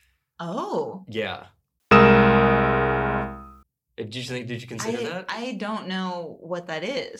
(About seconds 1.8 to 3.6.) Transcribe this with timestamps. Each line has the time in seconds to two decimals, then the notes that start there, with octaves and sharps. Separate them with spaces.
1.91 C2 G#3 A#4 D#6 E6 E7